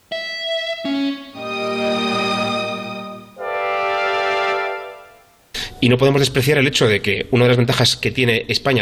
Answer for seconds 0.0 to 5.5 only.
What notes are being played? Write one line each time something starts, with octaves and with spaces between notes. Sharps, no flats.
E5
C#4
A#2 G3 A#3 D#5 G5 D#6
G4 A4 B4 D5 E5 F5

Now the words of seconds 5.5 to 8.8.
Y no podemos despreciar el hecho de que una de las ventajas que tiene España